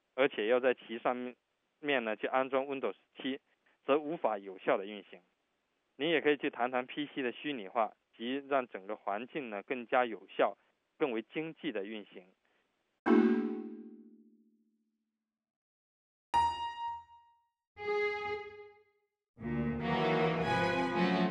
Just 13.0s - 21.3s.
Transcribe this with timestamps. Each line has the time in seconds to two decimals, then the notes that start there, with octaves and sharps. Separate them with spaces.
13.06 A3 A#3 D4 E4 F#4 G#4
16.34 A#5
17.81 G#4
19.39 D2 A#2
19.80 D#2 D#3 E3 F#3 A#3
20.43 G#1 C3 F3 B4 G#5
20.93 F3 F#3 A3 C#4 F#4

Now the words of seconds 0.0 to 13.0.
而且要在其上面 面呢去安装 Windows 7，则无法有效的运行。您也可以去谈谈 PC 的虚拟化及让整个环境呢更加有效、更为经济的运行。